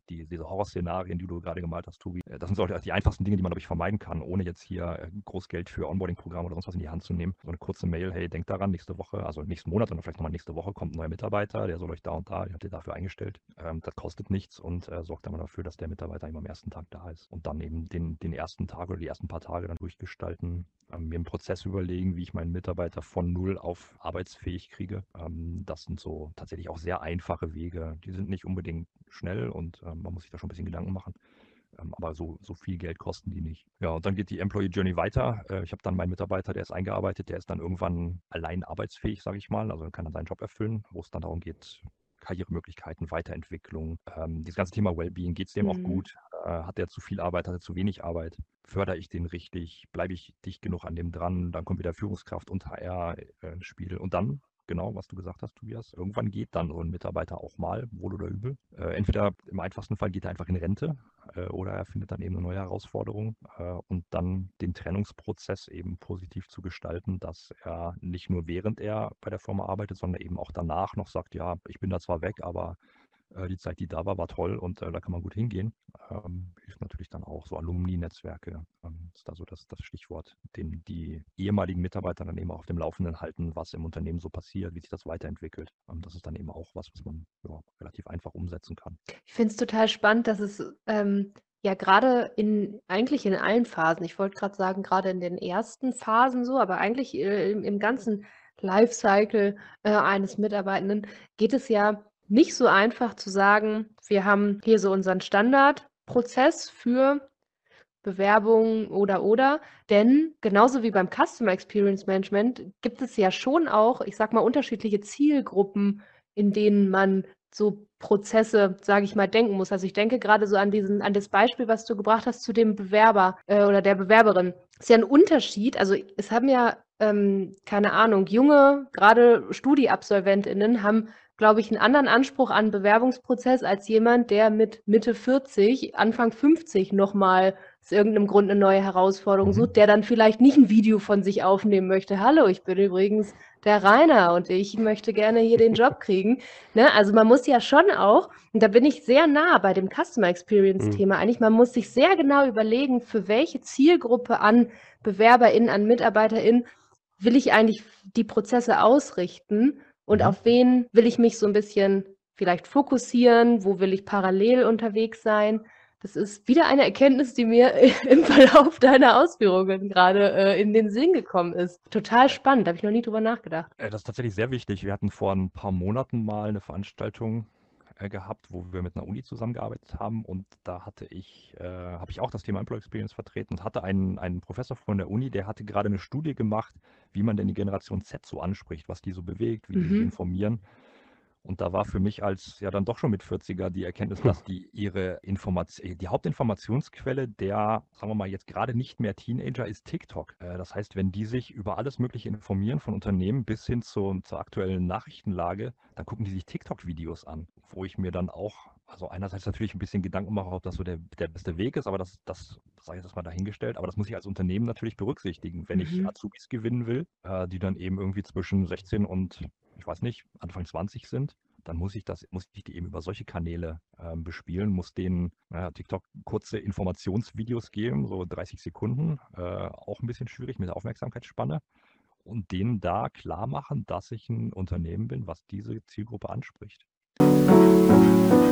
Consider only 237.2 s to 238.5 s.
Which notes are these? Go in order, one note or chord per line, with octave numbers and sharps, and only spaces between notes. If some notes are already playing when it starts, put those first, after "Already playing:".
Already playing: D3 F#3 B3 D4
F#3 A3 E4
A2 F#3 C#4
E3 B3 D4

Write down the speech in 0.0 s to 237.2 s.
die, diese Horrorszenarien, die du gerade gemalt hast, Tobi, äh, das sind so die einfachsten Dinge, die man, glaube ich, vermeiden kann, ohne jetzt hier äh, groß Geld für Onboarding-Programm oder sonst was in die Hand zu nehmen. So eine kurze Mail, hey, denkt daran, nächste Woche, also nächsten Monat oder vielleicht nochmal nächste Woche kommt ein neuer Mitarbeiter, der soll euch da und da, ihr habt ihr dafür eingestellt. Ähm, das kostet nichts und äh, sorgt dann dafür, dass der Mitarbeiter immer am ersten Tag da ist und dann eben den, den ersten Tag oder die die ersten paar Tage dann durchgestalten, ähm, mir einen Prozess überlegen, wie ich meinen Mitarbeiter von null auf arbeitsfähig kriege. Ähm, das sind so tatsächlich auch sehr einfache Wege. Die sind nicht unbedingt schnell und ähm, man muss sich da schon ein bisschen Gedanken machen. Aber so, so viel Geld kosten die nicht. Ja, und dann geht die Employee Journey weiter. Äh, ich habe dann meinen Mitarbeiter, der ist eingearbeitet, der ist dann irgendwann allein arbeitsfähig, sage ich mal. Also kann er seinen Job erfüllen, wo es dann darum geht, Karrieremöglichkeiten, Weiterentwicklung. Ähm, dieses ganze Thema Wellbeing, geht es dem mhm. auch gut? Äh, hat er zu viel Arbeit, hat er zu wenig Arbeit? Fördere ich den richtig? Bleibe ich dicht genug an dem dran? Dann kommt wieder Führungskraft und HR äh, ins Spiel. Und dann genau, was du gesagt hast, Tobias. Irgendwann geht dann so ein Mitarbeiter auch mal, wohl oder übel. Äh, entweder im einfachsten Fall geht er einfach in Rente äh, oder er findet dann eben eine neue Herausforderung äh, und dann den Trennungsprozess eben positiv zu gestalten, dass er nicht nur während er bei der Firma arbeitet, sondern eben auch danach noch sagt, ja, ich bin da zwar weg, aber äh, die Zeit, die da war, war toll und äh, da kann man gut hingehen. Ähm, hilft natürlich dann auch so Alumni-Netzwerke, ähm, ist da so das, das Stichwort, den die ehemaligen Mitarbeiter dann eben auch auf dem Laufenden halten, was im Unternehmen so passiert, wie sich das weiterentwickelt. Ähm, das ist dann eben auch was, was man ja, relativ einfach umsetzen kann. Ich finde es total spannend, dass es ähm, ja gerade in eigentlich in allen Phasen, ich wollte gerade sagen, gerade in den ersten Phasen so, aber eigentlich äh, im, im ganzen Lifecycle äh, eines Mitarbeitenden geht es ja nicht so einfach zu sagen, wir haben hier so unseren Standardprozess für Bewerbungen oder oder, denn genauso wie beim Customer Experience Management gibt es ja schon auch, ich sag mal, unterschiedliche Zielgruppen, in denen man so Prozesse, sage ich mal, denken muss. Also ich denke gerade so an diesen, an das Beispiel, was du gebracht hast zu dem Bewerber äh, oder der Bewerberin. Ist ja ein Unterschied. Also es haben ja ähm, keine Ahnung, junge, gerade StudiabsolventInnen haben glaube ich, einen anderen Anspruch an Bewerbungsprozess als jemand, der mit Mitte 40, Anfang 50 nochmal aus irgendeinem Grund eine neue Herausforderung mhm. sucht, der dann vielleicht nicht ein Video von sich aufnehmen möchte. Hallo, ich bin übrigens der Rainer und ich möchte gerne hier den Job kriegen. Ne? Also man muss ja schon auch, und da bin ich sehr nah bei dem Customer Experience-Thema mhm. eigentlich, man muss sich sehr genau überlegen, für welche Zielgruppe an BewerberInnen, an MitarbeiterInnen will ich eigentlich die Prozesse ausrichten und mhm. auf wen will ich mich so ein bisschen vielleicht fokussieren, wo will ich parallel unterwegs sein. Das ist wieder eine Erkenntnis, die mir im Verlauf deiner Ausführungen gerade äh, in den Sinn gekommen ist. Total spannend, da habe ich noch nie drüber nachgedacht. Äh, das ist tatsächlich sehr wichtig. Wir hatten vor ein paar Monaten mal eine Veranstaltung äh, gehabt, wo wir mit einer Uni zusammengearbeitet haben und da hatte ich, äh, habe ich auch das Thema Employee Experience vertreten und hatte einen, einen Professor von der Uni, der hatte gerade eine Studie gemacht, wie man denn die Generation Z so anspricht, was die so bewegt, wie mhm. die sich informieren. Und da war für mich als ja dann doch schon mit 40er die Erkenntnis, dass die ihre Information, äh, die Hauptinformationsquelle der, sagen wir mal jetzt gerade nicht mehr Teenager ist TikTok. Äh, das heißt, wenn die sich über alles Mögliche informieren von Unternehmen bis hin zu, zur aktuellen Nachrichtenlage, dann gucken die sich TikTok-Videos an, wo ich mir dann auch, also einerseits natürlich ein bisschen Gedanken mache, ob das so der, der beste Weg ist, aber das, das sage ich jetzt mal dahingestellt, aber das muss ich als Unternehmen natürlich berücksichtigen, wenn mhm. ich Azubis gewinnen will, äh, die dann eben irgendwie zwischen 16 und ich weiß nicht, Anfang 20 sind, dann muss ich das, muss ich die eben über solche Kanäle ähm, bespielen, muss denen naja, TikTok kurze Informationsvideos geben, so 30 Sekunden, äh, auch ein bisschen schwierig mit der Aufmerksamkeitsspanne und denen da klar machen, dass ich ein Unternehmen bin, was diese Zielgruppe anspricht.